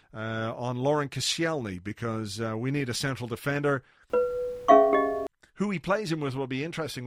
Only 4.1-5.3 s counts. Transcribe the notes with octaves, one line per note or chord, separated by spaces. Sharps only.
B4
C#4 G#4 E5 F5 C#6
G4 D#5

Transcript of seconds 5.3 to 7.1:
Who he plays him with will be interesting.